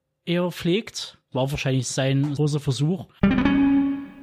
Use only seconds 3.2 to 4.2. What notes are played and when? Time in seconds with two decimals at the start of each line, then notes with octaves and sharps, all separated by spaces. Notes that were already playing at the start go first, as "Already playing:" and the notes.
3.23 G3
3.31 C4
3.38 B3
3.45 C#4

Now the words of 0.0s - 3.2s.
eher pflegt. War wahrscheinlich sein großer Versuch.